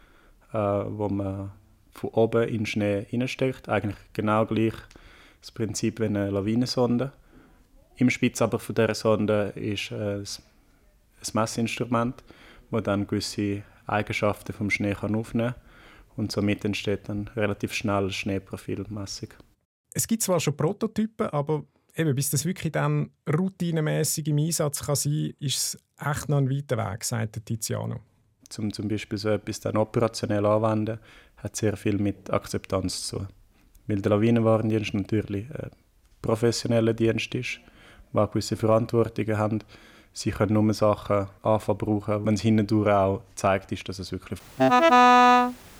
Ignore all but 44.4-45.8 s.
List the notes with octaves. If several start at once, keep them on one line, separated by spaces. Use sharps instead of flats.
C3
B3
E4
B3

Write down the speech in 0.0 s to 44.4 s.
äh, wo man von oben in den Schnee hineinsteckt. Eigentlich genau gleich das Prinzip wie eine Lawinensonde. Im Spitz aber von dieser Sonde ist äh, ein Messinstrument, das dann gewisse Eigenschaften vom Schnee kann aufnehmen kann. Und somit entsteht dann relativ schnell ein Schneeprofilmessung. Es gibt zwar schon Prototypen, aber eben, bis das wirklich dann routinemäßig im Einsatz kann sein kann, ist es echt noch ein weiter Weg, sagt Tiziano. Um zum Beispiel so etwas dann operationell anwenden, hat sehr viel mit Akzeptanz zu tun. Weil der Lawinenwarndienst natürlich ein professioneller Dienst ist, die gewisse Verantwortungen haben. Sie können nur Sachen anfangen brauchen, wenn es hindurch auch zeigt ist, dass es wirklich